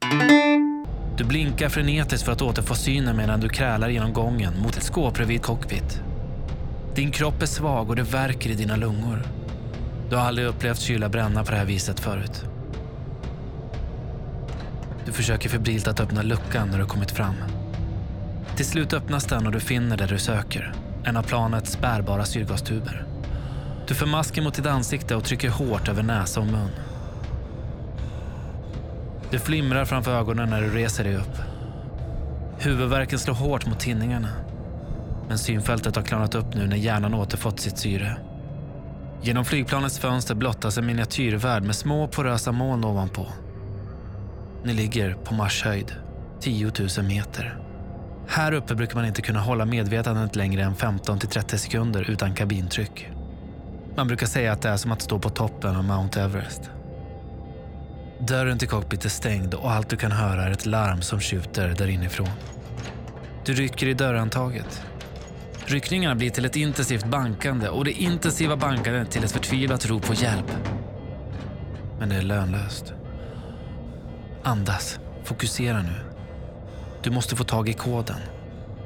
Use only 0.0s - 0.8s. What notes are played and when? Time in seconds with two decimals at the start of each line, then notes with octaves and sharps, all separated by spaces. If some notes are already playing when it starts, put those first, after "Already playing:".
0.02 B2
0.11 D3
0.20 B3
0.29 D4